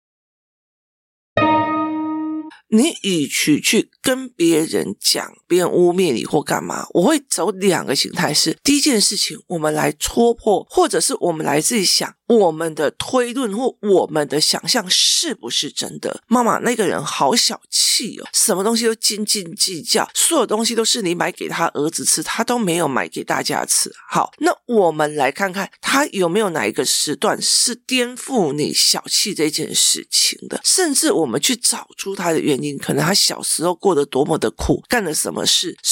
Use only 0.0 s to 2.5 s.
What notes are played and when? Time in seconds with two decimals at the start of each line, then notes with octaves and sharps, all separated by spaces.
1.37 D#4 D#5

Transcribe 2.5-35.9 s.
你与其去跟别人讲，别人污蔑你或干嘛，我会走两个形态：是第一件事情，我们来戳破，或者是我们来自己想。我们的推论或我们的想象是不是真的？妈妈那个人好小气哦，什么东西都斤斤计较，所有东西都是你买给他儿子吃，他都没有买给大家吃。好，那我们来看看他有没有哪一个时段是颠覆你小气这件事情的，甚至我们去找出他的原因，可能他小时候过得多么的苦，干了什么事，